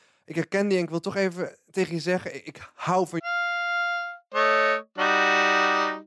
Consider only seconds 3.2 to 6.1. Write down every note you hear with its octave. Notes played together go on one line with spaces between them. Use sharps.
F5
A3 C#5 D#5
G3 D#4 F#4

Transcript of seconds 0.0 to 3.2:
Ik herken die en ik wil toch even tegen je zeggen, ik, ik hou van